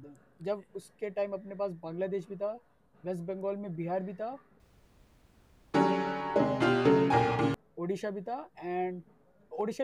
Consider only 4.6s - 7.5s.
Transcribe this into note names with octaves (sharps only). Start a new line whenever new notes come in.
D3 F#3 G3 C#4
C3 G#3
B2 F4 G4
C#3 F#3 A3 A4
B1 A#2 A#4 G5 G#5
A#2 C#3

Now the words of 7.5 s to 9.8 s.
ओडिशा भी था एंड ओडिशा